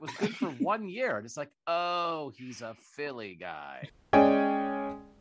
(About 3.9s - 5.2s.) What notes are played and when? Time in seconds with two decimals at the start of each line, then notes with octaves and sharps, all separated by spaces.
4.13 G#3 C#4 D5 G5 G#5